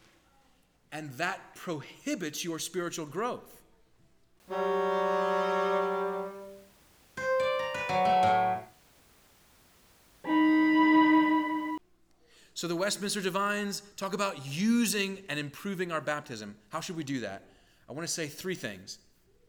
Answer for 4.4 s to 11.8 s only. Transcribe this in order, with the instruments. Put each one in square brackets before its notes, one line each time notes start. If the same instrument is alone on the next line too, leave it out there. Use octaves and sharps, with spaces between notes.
[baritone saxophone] F#3 [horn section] G3
[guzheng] C5
D5
A#5
B4
F#3
A3
A2
[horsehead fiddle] D#4 B5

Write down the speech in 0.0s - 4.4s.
And that prohibits your spiritual growth.